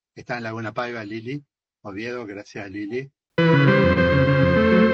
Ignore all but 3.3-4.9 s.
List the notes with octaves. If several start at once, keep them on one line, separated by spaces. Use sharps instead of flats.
E3 B4
C#3
G3 C5
F2
F2 C5
C#3
C#3
F2
A3
F#3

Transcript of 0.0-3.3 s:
Está en Laguna Paiva Lili Oviedo, gracias Lili.